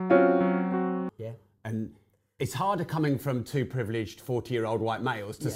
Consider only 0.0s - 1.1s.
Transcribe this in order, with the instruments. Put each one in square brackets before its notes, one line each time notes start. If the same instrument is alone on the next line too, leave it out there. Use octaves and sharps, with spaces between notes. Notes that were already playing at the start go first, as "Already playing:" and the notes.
Already playing: [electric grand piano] F#3
[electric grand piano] C4 F#4 [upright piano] C#4 F4
[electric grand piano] F#3
C4 F#4